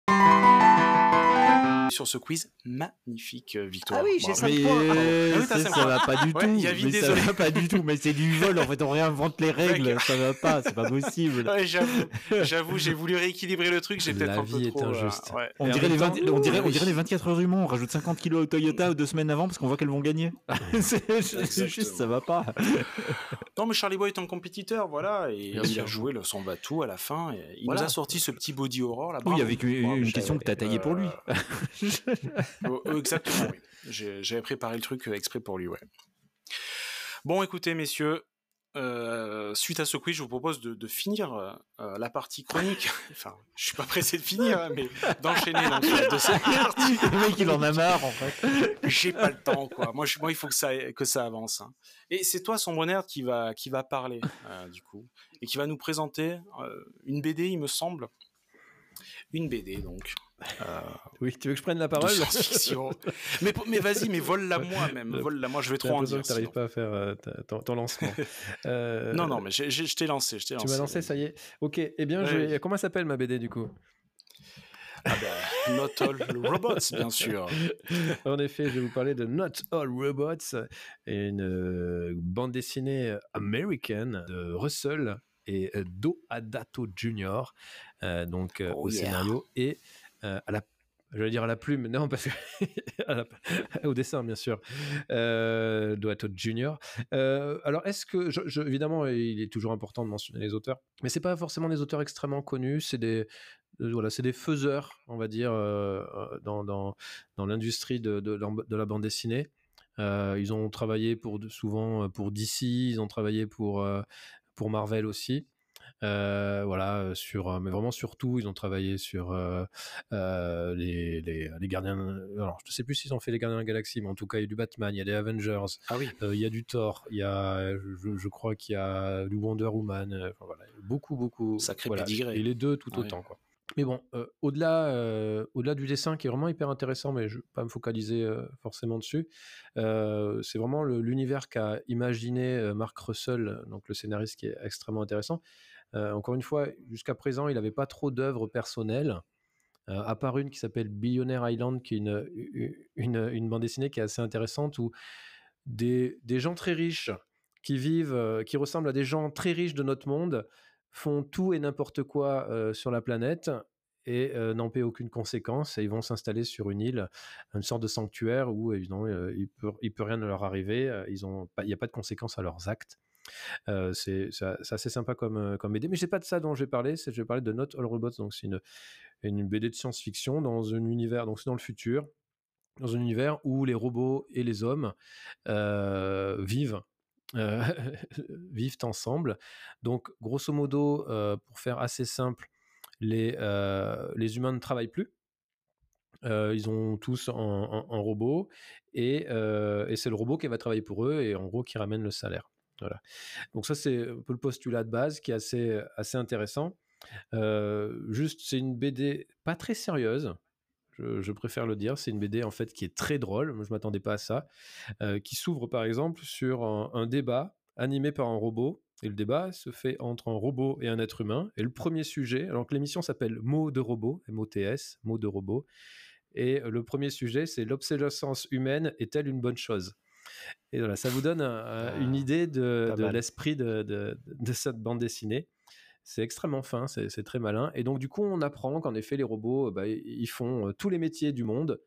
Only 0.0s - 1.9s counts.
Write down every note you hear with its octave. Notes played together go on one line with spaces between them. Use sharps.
G3 C6
B5
E3
C6
B3 B5
E3 A5
E3 B5
E3
E3 C6
B5
B3
G5
A5
C4 G5
C3